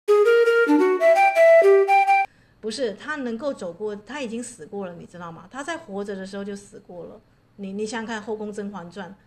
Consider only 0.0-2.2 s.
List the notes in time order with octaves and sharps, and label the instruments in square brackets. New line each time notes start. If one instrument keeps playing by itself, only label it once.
[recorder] G#4
A#4
A#4
D4
F#4
E5
G5
E5
G4
G5
G5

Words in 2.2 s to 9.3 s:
不是，她能够走过，她已经死过了，你知道吗？她在活着的时候就死过了。你你想想看《后宫甄嬛传》，